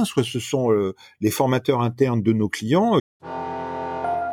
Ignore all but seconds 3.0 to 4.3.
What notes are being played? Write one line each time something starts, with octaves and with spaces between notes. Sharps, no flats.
F2 C3 E3
F5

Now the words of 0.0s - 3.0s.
soit ce sont euh, les formateurs internes de nos clients